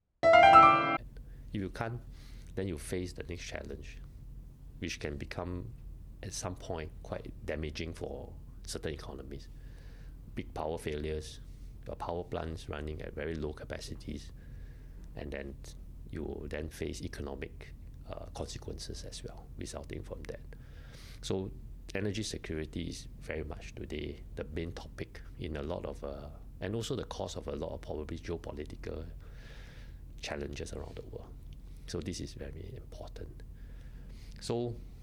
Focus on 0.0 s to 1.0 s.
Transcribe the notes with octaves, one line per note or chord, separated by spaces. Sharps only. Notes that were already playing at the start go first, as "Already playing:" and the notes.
E5
F5
G5
E6
D6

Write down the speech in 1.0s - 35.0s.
at? If you can't, then you face the next challenge, which can become at some point quite damaging for certain economies. Big power failures, your power plants running at very low capacities, and then you will then face economic uh, consequences as well resulting from that. So energy security is very much today the main topic in a lot of, uh, and also the cause of a lot of probably geopolitical challenges around the world. So this is very important. So